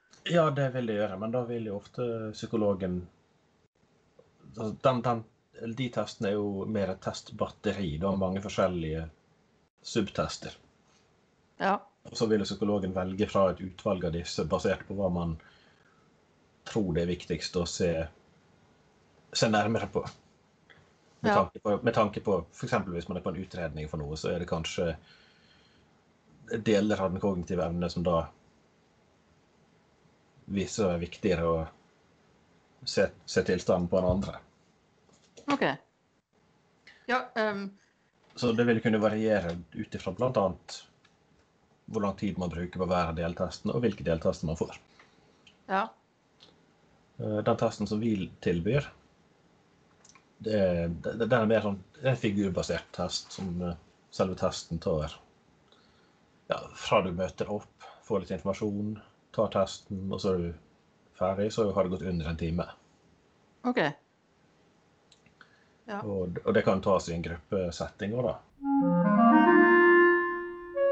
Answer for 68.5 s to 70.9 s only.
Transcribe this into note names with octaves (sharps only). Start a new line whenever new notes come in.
C#4
F3
G#3
A#3
D#4
F4
C#5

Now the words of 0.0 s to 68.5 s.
Ja, det vil det gjøre, men da vil jo ofte psykologen altså, den, den, De testene er jo mer et testbatteri. Du har mange forskjellige subtester. Ja. Og så vil jo psykologen velge fra et utvalg av disse basert på hva man tror det er viktigst å se, se nærmere på. Med Ja. tanke på, med tanke på f.eks. hvis man er på en utredning for noe, så er det kanskje deler av den kognitive evne som da viser seg viktigere å se, se tilstanden på enn andre. OK. Ja, um... Så det vil kunne variere ut ifra bl.a. hvor lang tid man bruker på hver av deltestene, og hvilke deltester man får. ja. Eh, Den testen som vi tilbyr, det det, det er mer sånn, det er en figurbasert test som eh, selve testen tar ja, fra du møter opp, får litt informasjon, tar testen, og så er du ferdig, så har det gått under en time. OK. Ja. Og, og det kan tas i en gruppesetting òg, da.